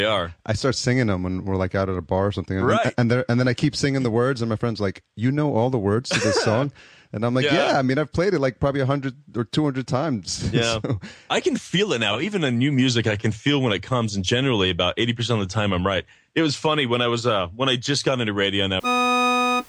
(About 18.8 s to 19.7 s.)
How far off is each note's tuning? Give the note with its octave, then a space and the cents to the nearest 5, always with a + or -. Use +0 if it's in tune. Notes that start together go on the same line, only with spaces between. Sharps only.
B3 +0 D#6 +0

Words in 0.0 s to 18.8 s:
are. I start singing them when we're like out at a bar or something, and right? and, and then I keep singing the words, and my friends like, you know all the words to this song. And I'm like, yeah. yeah. I mean, I've played it like probably a hundred or two hundred times. Yeah, so. I can feel it now. Even in new music, I can feel when it comes. And generally, about eighty percent of the time, I'm right. It was funny when I was uh, when I just got into radio and I